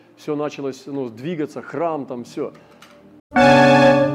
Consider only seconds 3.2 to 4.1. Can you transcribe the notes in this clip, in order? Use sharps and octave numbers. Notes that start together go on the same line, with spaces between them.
C#3 B3 D4 C#5 F#5 G#5 A5 F#6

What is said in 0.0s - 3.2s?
все началось ну, двигаться, храм, там все.